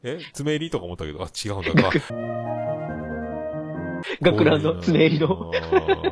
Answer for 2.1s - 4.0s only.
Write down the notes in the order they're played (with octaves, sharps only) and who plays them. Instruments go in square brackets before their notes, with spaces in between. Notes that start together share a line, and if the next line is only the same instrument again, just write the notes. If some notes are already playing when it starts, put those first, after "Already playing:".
Already playing: [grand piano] A#2 [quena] D#5
[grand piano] F4
[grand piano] D#4 [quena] G#5
[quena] F5
[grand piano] D#3 [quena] D#5
[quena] F5
[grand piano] D#2 [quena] C5
[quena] C5
[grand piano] A#3 [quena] C5
[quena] D#5
[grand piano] D#4
D#3
[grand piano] F2 [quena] C5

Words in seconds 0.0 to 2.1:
え爪入りとか思ったけど、あ、違うんだか。